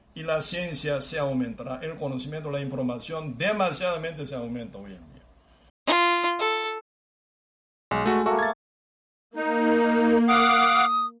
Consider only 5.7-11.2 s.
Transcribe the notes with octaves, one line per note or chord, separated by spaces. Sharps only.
F4
A4
B1 G#3
A3 F#4
A3 A#3 F#4
G#6 A6
A#3 D#4
F5 F#5 D6 D#6